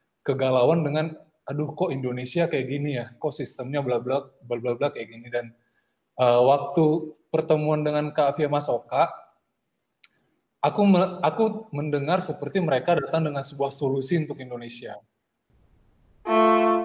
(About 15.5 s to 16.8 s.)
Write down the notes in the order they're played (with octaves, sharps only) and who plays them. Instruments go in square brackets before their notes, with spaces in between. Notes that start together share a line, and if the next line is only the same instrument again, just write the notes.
[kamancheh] A3 [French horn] F4